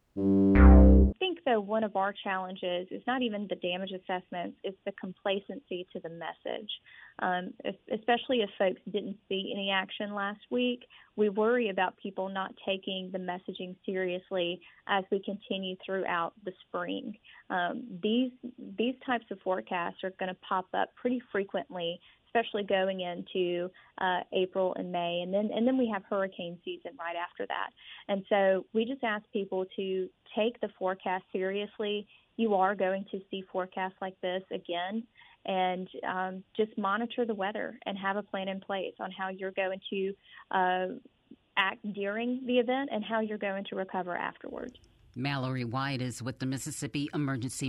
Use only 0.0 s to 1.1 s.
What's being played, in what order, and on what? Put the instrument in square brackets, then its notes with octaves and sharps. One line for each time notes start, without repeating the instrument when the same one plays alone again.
[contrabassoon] G2
[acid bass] C2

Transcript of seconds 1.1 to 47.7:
think, though, one of our challenges is not even the damage assessments, it's the complacency to the message. Um, if, especially if folks didn't see any action last week, we worry about people not taking the messaging seriously as we continue throughout the spring. Um, these these types of forecasts are going to pop up pretty frequently especially going into uh, April and May, and then and then we have hurricane season right after that. And so we just ask people to take the forecast seriously. You are going to see forecasts like this again, and um, just monitor the weather and have a plan in place on how you're going to uh, act during the event and how you're going to recover afterwards. Mallory White is with the Mississippi Emergency